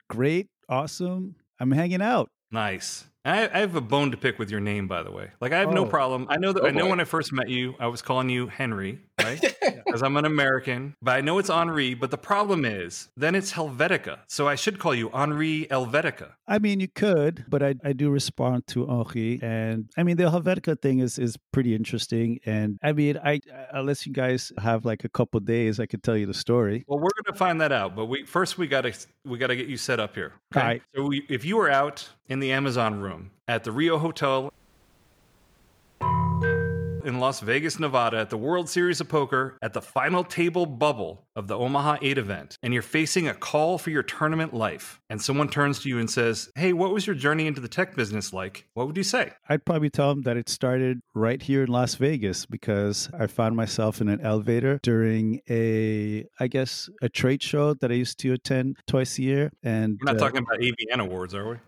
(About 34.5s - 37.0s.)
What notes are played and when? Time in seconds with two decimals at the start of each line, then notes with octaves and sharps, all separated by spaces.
36.01 F#2 A2 C3 E3 B5 C6
36.42 A#4 G6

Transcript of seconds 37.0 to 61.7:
in Las Vegas, Nevada, at the World Series of Poker, at the final table bubble of the Omaha 8 event, and you're facing a call for your tournament life, and someone turns to you and says, Hey, what was your journey into the tech business like? What would you say? I'd probably tell them that it started right here in Las Vegas because I found myself in an elevator during a, I guess, a trade show that I used to attend twice a year. And we're not uh, talking about AVN awards, are we?